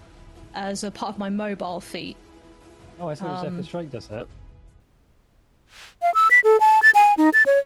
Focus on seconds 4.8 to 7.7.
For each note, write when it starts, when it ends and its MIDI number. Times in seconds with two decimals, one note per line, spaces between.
6.02 6.13 77
6.14 6.28 88
6.31 6.40 95
6.44 6.59 69
6.60 6.82 81
6.83 6.90 93
6.95 7.14 80
7.17 7.30 63
7.33 7.43 93
7.46 7.59 73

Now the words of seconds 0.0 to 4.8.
As a part of my mobile feat, Oh, I thought Um, Zephyr Strike does that.